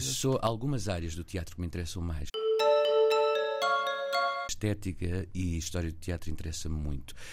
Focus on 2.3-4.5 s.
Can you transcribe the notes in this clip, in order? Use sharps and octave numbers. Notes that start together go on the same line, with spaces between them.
A4
D5 A5 E6
A4
D5 A5 E6
C#5
F5 C#6 F6
C#5
F5 C#6 F6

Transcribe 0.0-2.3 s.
Sou algumas áreas do teatro que me interessam mais.